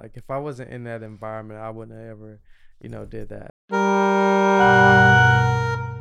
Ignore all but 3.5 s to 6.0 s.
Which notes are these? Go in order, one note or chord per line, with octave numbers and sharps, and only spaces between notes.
G3 A#4
B1 G2 F#5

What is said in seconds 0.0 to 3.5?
Like if I wasn't in that environment, I wouldn't have ever, you know, did that.